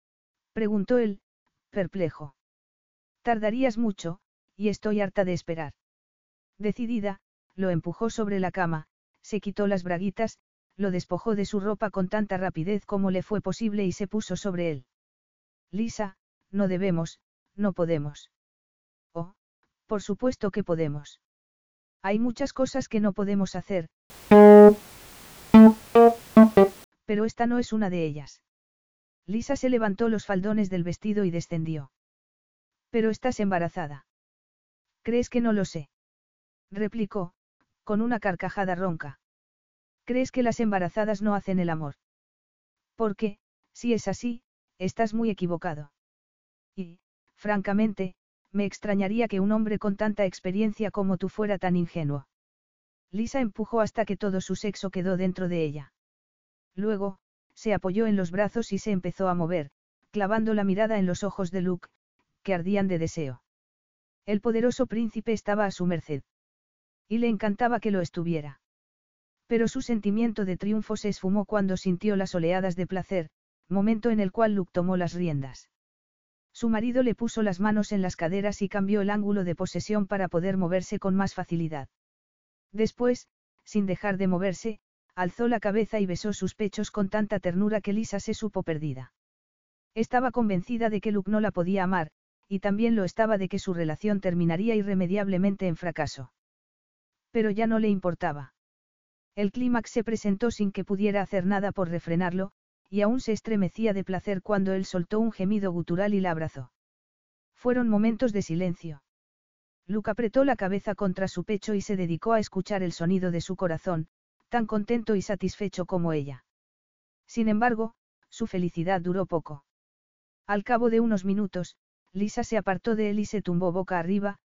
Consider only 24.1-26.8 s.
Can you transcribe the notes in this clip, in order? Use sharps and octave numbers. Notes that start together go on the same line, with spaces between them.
G#3
A3
A#3
A3
G3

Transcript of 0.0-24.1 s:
Preguntó él, perplejo. Tardarías mucho, y estoy harta de esperar. Decidida, lo empujó sobre la cama, se quitó las braguitas, lo despojó de su ropa con tanta rapidez como le fue posible y se puso sobre él. Lisa, no debemos, no podemos. Oh, por supuesto que podemos. Hay muchas cosas que no podemos hacer,